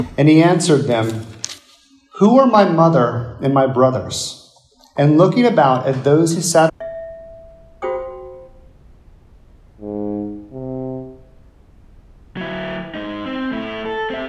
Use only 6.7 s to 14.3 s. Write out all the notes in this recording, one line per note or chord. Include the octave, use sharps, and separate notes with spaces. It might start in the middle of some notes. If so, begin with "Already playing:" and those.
E5
F4 F#4 C5 G5 D#6
G#2
C3
F#3 E4
G#2 D#4
C4
A2 E4
A4
C4 E5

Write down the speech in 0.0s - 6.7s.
And he answered them, Who are my mother and my brothers? And looking about at those who sat